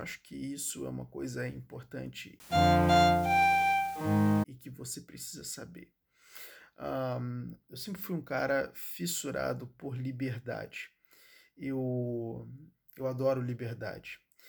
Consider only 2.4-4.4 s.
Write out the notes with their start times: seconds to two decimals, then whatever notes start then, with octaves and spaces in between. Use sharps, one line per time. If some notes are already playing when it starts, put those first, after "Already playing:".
2.52 F2 D3 F3 F5
2.89 F5
3.26 G5
3.98 G#2 D#3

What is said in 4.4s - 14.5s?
e que você precisa saber. Um, eu sempre fui um cara fissurado por liberdade. Eu, eu adoro liberdade.